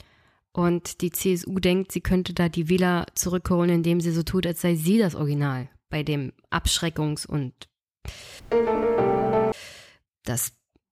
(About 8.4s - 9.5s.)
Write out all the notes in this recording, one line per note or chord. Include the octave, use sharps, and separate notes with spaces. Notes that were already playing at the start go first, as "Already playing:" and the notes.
A3 A#3 A#4
A3 A4
D4
A#3 A#4
C2 G3 G4
A3
A3 A4